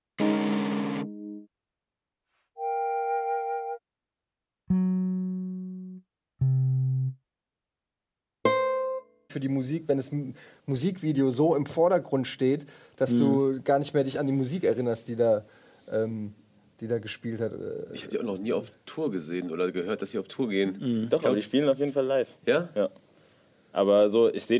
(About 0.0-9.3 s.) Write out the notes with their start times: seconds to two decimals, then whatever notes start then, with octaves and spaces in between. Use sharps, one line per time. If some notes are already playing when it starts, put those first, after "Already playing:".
0.20 D3 G#3 C#4 D#4 A#4
2.56 A#4 F5 G5
4.70 F#3
6.41 C3
8.45 C5